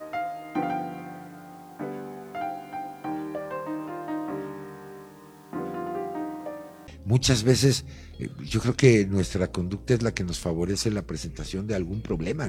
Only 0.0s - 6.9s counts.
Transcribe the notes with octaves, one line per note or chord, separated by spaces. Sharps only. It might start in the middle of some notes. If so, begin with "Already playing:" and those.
Already playing: D#2 D#3 D#5
F5
G2 D3 F3 B3 G5
F5
G5
D2 D3 G3 B3
F5
G5
G5
D#2 D#3 G3 G5
D5
C5
D#4
F4
D#4
D#2 D3 G3
F2 D3 G3 B3 F4
F4
F4
G4
D#4
D5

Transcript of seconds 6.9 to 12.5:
muchas veces yo creo que nuestra conducta es la que nos favorece la presentación de algún problema,